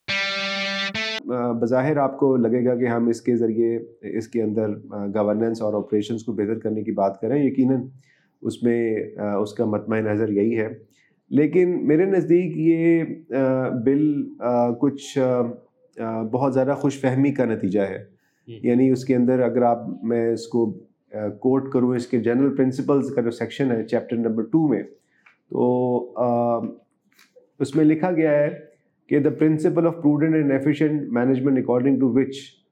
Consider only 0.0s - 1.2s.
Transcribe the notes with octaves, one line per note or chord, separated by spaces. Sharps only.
G3
A3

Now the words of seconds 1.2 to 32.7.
بظاہر آپ کو لگے گا کہ ہم اس کے ذریعے، اس کے اندر گورننس اور آپریشنس کو بہتر کرنے کی بات کریں، یقیناً اس میں اس کا متمع نظر یہی ہے۔ لیکن میرے نزدیک یہ بل کچھ بہت زیادہ خوش فہمی کا نتیجہ ہے۔ یعنی اس کے اندر اگر آپ میں اس کو کوٹ کروں اس کے جنرل پرنسپلز کا جو سیکشن ہے چیپٹر نمبر ٹو میں تو اس میں لکھا گیا ہے کہ the principle of prudent and efficient management according to which